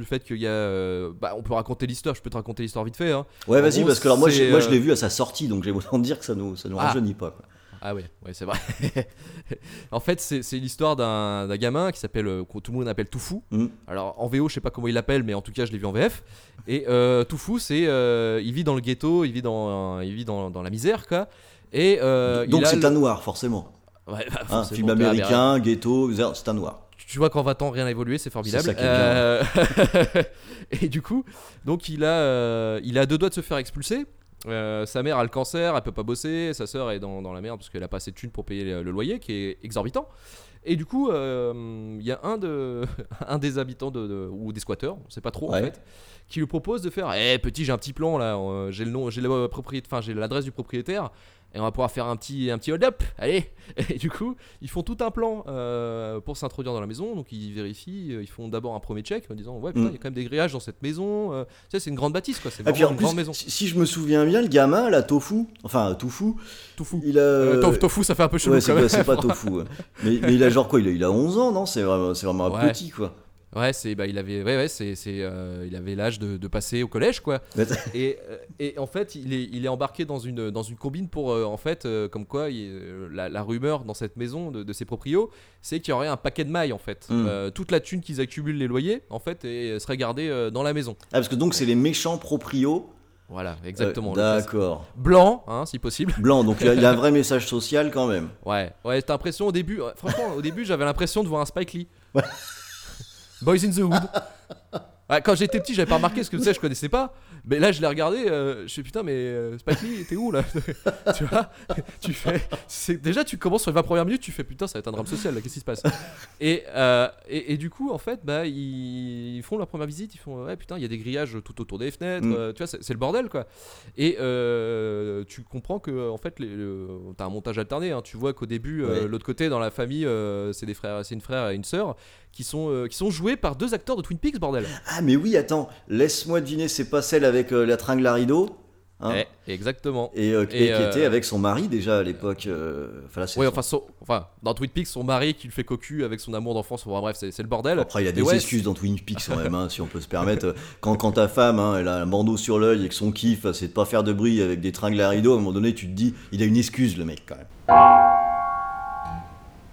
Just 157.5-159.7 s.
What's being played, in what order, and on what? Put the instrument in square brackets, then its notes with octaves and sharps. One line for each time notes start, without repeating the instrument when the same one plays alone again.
[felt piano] F5 G5 G#5 C6 C#6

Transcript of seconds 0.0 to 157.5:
Le fait qu'il y a. euh, bah, on peut raconter l'histoire, je peux te raconter l'histoire vite fait. Hein. Ouais, vas-y, parce que alors moi, moi je euh, l'ai vu à sa sortie, donc j'ai autant dire que ça nous, ça nous Ah. rajeunit pas. Quoi. Ah ouais, ouais c'est vrai. en fait, c'est l'histoire d'un gamin qui s'appelle, que tout le monde appelle Toufou. Hmm. Alors en VO, je sais pas comment il l'appelle, mais en tout cas, je l'ai vu en VF. Et euh, Toufou, c'est, euh, il vit dans le ghetto, il vit dans, il vit dans, dans la misère, quoi. Et euh, Donc c'est le- un noir, forcément. Ouais, bah, Hein, film américain, ghetto, c'est un noir. tu vois qu'en 20 ans rien n'a évolué, c'est formidable. Ça. Euh, et du coup, donc il a, euh, il a deux doigts de se faire expulser. Euh, sa mère a le cancer, elle peut pas bosser. Sa sœur est dans, dans la merde parce qu'elle a pas assez de thunes pour payer le, le loyer, qui est exorbitant. Et du coup, il y a un, de, un des habitants de, de- ou des squatteurs, on sait pas trop Ouais. en fait, qui lui propose de faire Eh petit, j'ai un petit plan là, j'ai le nom, j'ai l'adresse du propriétaire. Et on va pouvoir faire un petit, un petit hold-up, allez Et du coup, ils font tout un plan euh, pour s'introduire dans la maison. Donc ils vérifient, euh, ils font d'abord un premier check en disant Ouais, putain, il Mm. y a quand même des grillages dans cette maison. euh, tu sais, c'est une grande bâtisse, quoi. C'est vraiment une plus, grande maison. si, si je me souviens bien, le gamin, là, Tofu, enfin Tofu, Tout fou. il a. Euh, tof- tofu, ça fait un peu chelou Ouais, c'est pas, Tofu. ouais. Mais, mais il a genre quoi il a, il a 11 ans, non? C'est vraiment, c'est vraiment un petit, quoi. Ouais, c'est, bah, il avait, ouais, ouais, c'est, c'est, euh, il avait l'âge de, de passer au collège, quoi. Et, euh, et en fait, il est, il est embarqué dans une, dans une combine pour, euh, en fait, euh, comme quoi, il- la, la rumeur dans cette maison de, de ses proprios, c'est qu'il y aurait un paquet de mailles, en fait. Mm. Euh, toute la thune qu'ils accumulent les loyers, en fait, et, serait gardée dans la maison. Ah, parce que donc c'est les méchants proprios. Voilà, exactement. Euh, D'accord. Blanc, hein, si possible. Blanc, donc il y, a, il y a un vrai message social quand même. Ouais, ouais, t'as l'impression au début, franchement, au début, j'avais l'impression de voir un Spike Lee. Ouais. Boys in the Hood. Ouais, quand j'étais petit, j'avais pas remarqué parce que tu sais, je connaissais pas. Mais là, je l'ai regardé, euh, je fais putain, mais euh, Spike Lee, t'es où là Tu vois Tu fais. Déjà, tu commences sur les 20 premières minutes, tu fais putain, ça va être un drame social là, qu'est-ce qui se passe? Et, euh, et, et du coup, en fait, bah, ils, ils font leur première visite, ils font ouais, putain, il y a des grillages tout autour des fenêtres, Mm. euh, tu vois, c'est le bordel quoi. Et euh, tu comprends que en fait, le- t'as un montage alterné. hein. Tu vois qu'au début, Ouais. l'autre côté dans la famille, c'est des frères, c'est une frère et une sœur qui sont qui sont joués par deux acteurs de Twin Peaks, bordel. Ah, mais oui, attends, laisse-moi deviner, c'est pas celle avec euh, la tringle à rideau hein Ouais, exactement. Et, euh, Et, et qui euh, était avec son mari déjà à l'époque. euh, Enfin, là, c'est Ouais, son- enfin, son- enfin, dans Twin Peaks, son mari qui le fait cocu avec son amour d'enfance. Enfin, bref, c'est le bordel. Après, il y a Et des ouais, excuses dans Twin Peaks quand même, hein, si on peut se permettre. Euh, Quand, quand ta femme, hein, elle a un bandeau sur l'œil et que son kiff, c'est de pas faire de bruit avec des tringles à rideau, à un moment donné, tu te dis, il a une excuse, le mec, quand même.